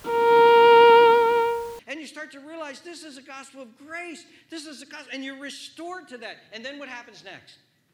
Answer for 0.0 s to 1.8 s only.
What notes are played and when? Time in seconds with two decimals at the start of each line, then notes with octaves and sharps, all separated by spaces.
0.11 A#4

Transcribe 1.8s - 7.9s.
And you start to realize this is a gospel of grace. This is a gospel. And you're restored to that. And then what happens next?